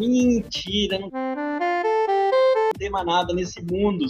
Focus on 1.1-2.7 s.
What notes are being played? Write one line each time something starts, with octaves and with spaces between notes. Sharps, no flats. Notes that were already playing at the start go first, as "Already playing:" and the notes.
C4
D4
F4
A4
G4
C5
A4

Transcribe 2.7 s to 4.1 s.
tem mais nada nesse mundo,